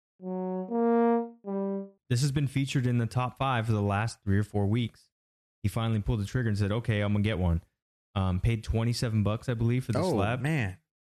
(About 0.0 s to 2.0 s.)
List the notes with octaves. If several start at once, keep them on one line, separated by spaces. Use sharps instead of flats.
F#3
A#3
G3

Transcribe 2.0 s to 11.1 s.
This has been featured in the top five for the last three or four weeks. He finally pulled the trigger and said, "Okay, I'm gonna get one." Um, paid twenty seven bucks, I believe, for the oh slab. man,